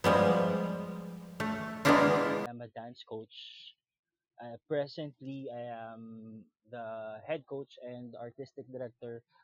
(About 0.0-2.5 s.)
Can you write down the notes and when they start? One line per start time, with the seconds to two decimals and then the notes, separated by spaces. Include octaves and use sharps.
0.04 F3 G3 G#3 B3
1.40 A3
1.85 G#3 A#3 B3 D4 E4 F4